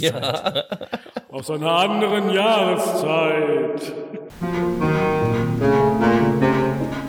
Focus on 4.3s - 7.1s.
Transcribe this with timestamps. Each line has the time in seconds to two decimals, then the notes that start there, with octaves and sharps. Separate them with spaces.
4.41 F3 F#3
4.61 A#3
4.81 D#3 F#3
5.00 F#3
5.21 A#2
5.40 C4
5.60 C#3 A3
5.80 A3
6.00 A#2 A3
6.21 C#3
6.40 C3 C#4
6.59 C#4
6.80 D#4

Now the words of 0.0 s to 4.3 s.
Ja. Aus einer anderen Jahreszeit.